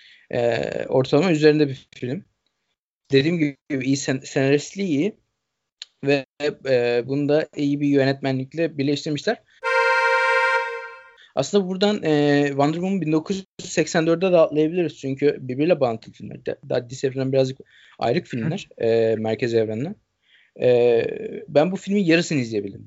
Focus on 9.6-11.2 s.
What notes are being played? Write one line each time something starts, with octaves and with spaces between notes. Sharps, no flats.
A#4 C5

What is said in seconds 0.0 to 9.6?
e, ortalama üzerinde bir film. Dediğim gibi iyi sen, senaristliği iyi ve e, bunu iyi bir yönetmenlikle birleştirmişler.